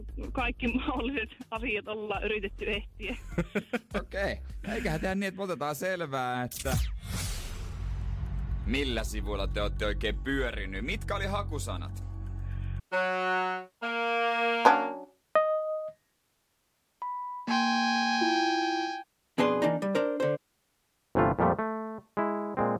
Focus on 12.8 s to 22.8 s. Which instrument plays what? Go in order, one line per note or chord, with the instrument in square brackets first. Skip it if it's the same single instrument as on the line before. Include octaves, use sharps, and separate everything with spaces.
[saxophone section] F#3
A#3
[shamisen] F#3 C#4 D4
[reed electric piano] D#5
[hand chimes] B5
[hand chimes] A#3 C6 [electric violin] G5 G#5
[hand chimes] E4 F4
[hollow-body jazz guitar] F2 B2 D4 G#4 B4 C6
E3 A#3 D4 D#4
G3
D4 A#4 C5
D3 C5
[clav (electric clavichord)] G1 C3 E3 A3 F4
F2 A#2 F3 G3 A3
A3
G#3 E4
A#2 G#3 C4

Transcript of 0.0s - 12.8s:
kaikki mahdolliset asiat ollaan yritetty ehtiä. Okei. Okay. Eiköhän tehdä niin, että otetaan selvää, että millä sivuilla te olette oikein pyörinyt. Mitkä oli hakusanat?